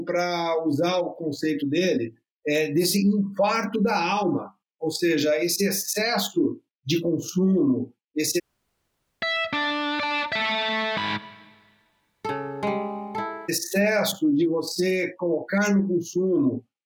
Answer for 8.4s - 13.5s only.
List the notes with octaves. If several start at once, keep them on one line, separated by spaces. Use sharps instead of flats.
E5
D4
D5 A5
A4 E5
G#2 B5
C#3 A4
G3 G#3
E4 A4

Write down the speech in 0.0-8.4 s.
para usar o conceito dele, é, desse infarto da alma, ou seja, esse excesso de consumo, esse